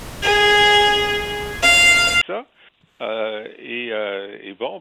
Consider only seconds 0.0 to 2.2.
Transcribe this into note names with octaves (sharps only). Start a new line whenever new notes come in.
G#4
F5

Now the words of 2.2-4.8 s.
ça. Euh, euh, et, bon,